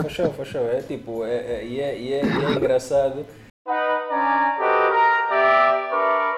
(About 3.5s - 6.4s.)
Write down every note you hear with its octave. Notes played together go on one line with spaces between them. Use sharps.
D#4 B4 F#5
C#4 D4 D5 G#5 A#5
F#4 G4 A4 B4 C5 D#5
A#4 A#5
B3 G4 D5 E5
D4 A#4 B4 E5 C#6 D6